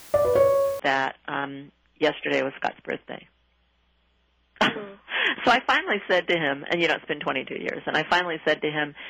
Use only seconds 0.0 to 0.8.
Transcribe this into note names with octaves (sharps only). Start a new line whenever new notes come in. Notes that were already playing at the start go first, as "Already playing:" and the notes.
D5
B4
C#5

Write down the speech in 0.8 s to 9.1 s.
that um, yesterday was Scott's birthday?" Mhm. So I finally said to him, and you know, it's been 22 years, and I finally said to him,